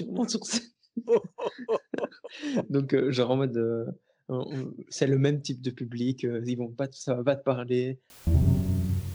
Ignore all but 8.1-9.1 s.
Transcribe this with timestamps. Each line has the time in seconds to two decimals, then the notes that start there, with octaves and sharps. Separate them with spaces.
8.27 E2
8.34 C3
8.42 F#2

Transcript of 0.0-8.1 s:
remontes sur scène. Donc, euh, genre en mode, euh, c'est le même type de public, ils vont pas, ça va pas te parler.